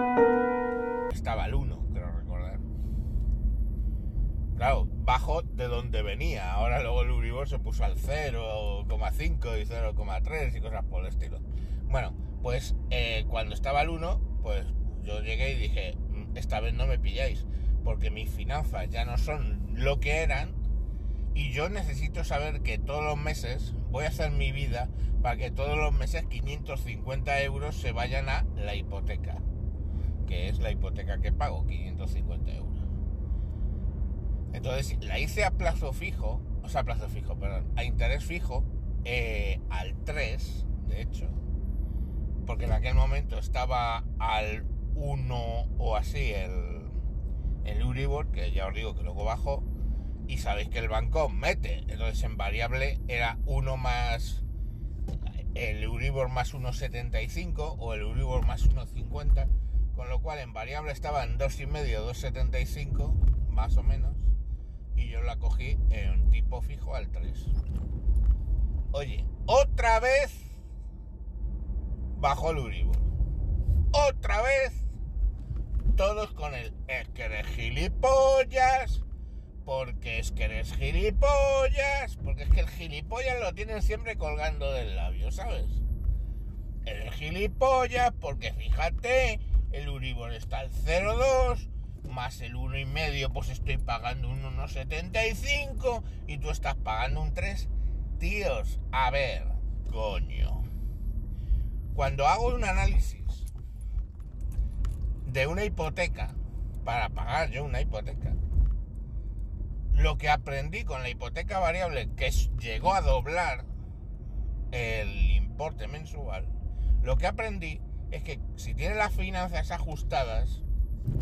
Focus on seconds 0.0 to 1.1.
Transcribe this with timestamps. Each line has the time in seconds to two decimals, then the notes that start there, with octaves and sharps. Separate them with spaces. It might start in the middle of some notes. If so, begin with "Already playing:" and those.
Already playing: B3 B4
0.17 B3 A#4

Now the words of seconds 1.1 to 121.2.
estaba el 1, creo recordar. Claro, bajo de donde venía. Ahora luego el Euribor se puso al 0,5 y 0,3 y cosas por el estilo. Bueno, pues eh, cuando estaba el 1, pues yo llegué y dije, mm, esta vez no me pilláis porque mis finanzas ya no son lo que eran y yo necesito saber que todos los meses voy a hacer mi vida para que todos los meses 550 euros se vayan a la hipoteca, que es la hipoteca que pago, 550 euros. Entonces la hice a plazo fijo, o sea, a plazo fijo, perdón, a interés fijo, eh, al 3, de hecho, porque en aquel momento estaba al 1 o así el, que ya os digo que luego bajó, y sabéis que el banco mete, entonces en variable era 1 más el Euribor más 1,75 o el Euribor más 1,50, con lo cual en variable estaba en 2,5, 2,75 más o menos, y yo la cogí en tipo fijo al 3. Oye, otra vez bajó el Euribor. Otra vez todos con el es que eres gilipollas, porque es que eres gilipollas, porque es que el gilipollas lo tienen siempre colgando del labio, ¿sabes? Eres gilipollas porque fíjate, el Uribor está al 0,2 más el 1,5, pues estoy pagando un 1,75 y tú estás pagando un 3. Tíos, a ver, coño. Cuando hago un análisis de una hipoteca, para pagar yo una hipoteca, lo que aprendí con la hipoteca variable, que llegó a doblar el importe mensual, lo que aprendí es que si tienes las finanzas ajustadas,